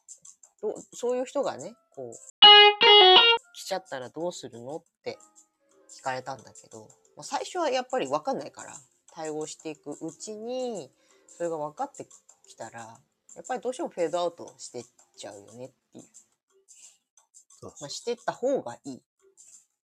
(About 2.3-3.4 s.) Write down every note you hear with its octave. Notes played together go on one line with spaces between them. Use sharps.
G#4
A#4
G#4
F#4
A#4